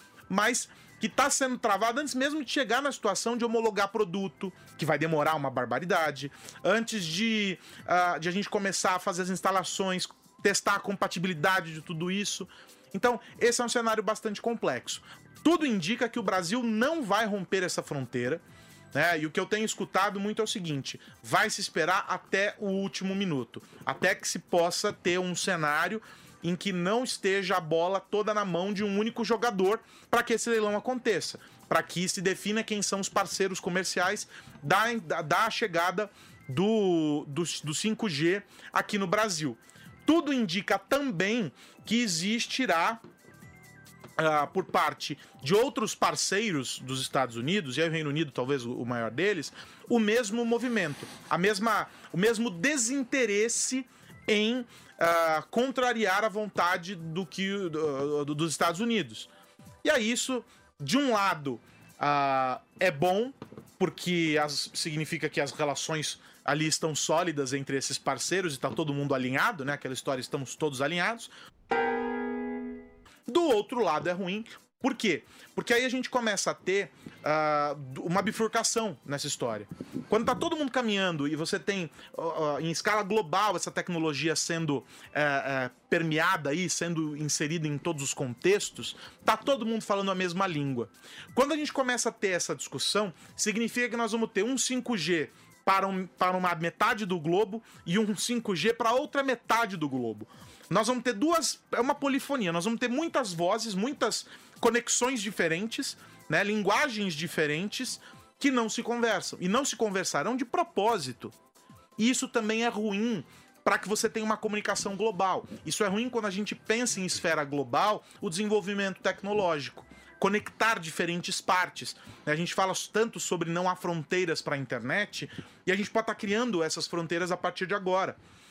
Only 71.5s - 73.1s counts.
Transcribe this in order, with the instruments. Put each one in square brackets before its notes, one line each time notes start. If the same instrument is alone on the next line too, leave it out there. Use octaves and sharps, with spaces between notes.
[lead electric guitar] B3 G#4 [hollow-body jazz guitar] A#4 G5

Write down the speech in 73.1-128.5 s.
Do outro lado é ruim por quê? Porque aí a gente começa a ter uh, uma bifurcação nessa história. Quando tá todo mundo caminhando e você tem uh, uh, em escala global essa tecnologia sendo eh, eh, permeada aí, sendo inserida em todos os contextos, tá todo mundo falando a mesma língua. Quando a gente começa a ter essa discussão, significa que nós vamos ter um 5G para, um, para uma metade do globo e um 5G para outra metade do globo. Nós vamos ter duas. É uma polifonia, nós vamos ter muitas vozes, muitas conexões diferentes, né? Linguagens diferentes que não se conversam. E não se conversarão de propósito. E isso também é ruim para que você tenha uma comunicação global. Isso é ruim quando a gente pensa em esfera global, o desenvolvimento tecnológico conectar diferentes partes. A gente fala tanto sobre não há fronteiras para a internet e a gente pode estar tá criando essas fronteiras a partir de agora.